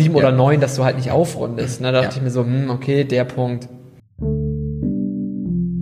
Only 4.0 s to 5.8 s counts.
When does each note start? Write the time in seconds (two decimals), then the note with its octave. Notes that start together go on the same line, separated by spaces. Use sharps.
4.19 D2 D3 A3
4.83 C3 G3 B3 D4
5.45 C2 C3 F3